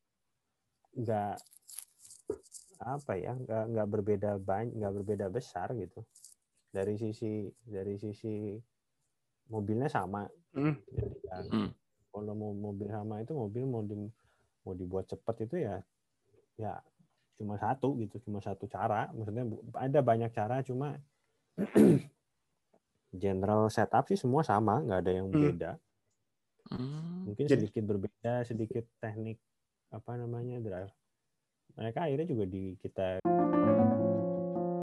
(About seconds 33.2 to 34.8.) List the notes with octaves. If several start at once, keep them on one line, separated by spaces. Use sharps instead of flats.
F3 F4
D4
F3
D4
A2 C#4
A2 B3
C#4
F3
F3
F3
F3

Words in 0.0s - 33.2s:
nggak apa ya nggak nggak berbeda banyak nggak berbeda besar gitu dari sisi dari sisi mobilnya sama Hmm. Jadi ya, Hmm. kalau mau mobil sama itu mobil mau di, mau dibuat cepat itu ya ya cuma satu gitu cuma satu cara maksudnya ada banyak cara cuma general setup sih semua sama nggak ada yang Hmm. beda Hmm. mungkin sedikit berbeda sedikit teknik apa namanya drive mereka akhirnya juga di kita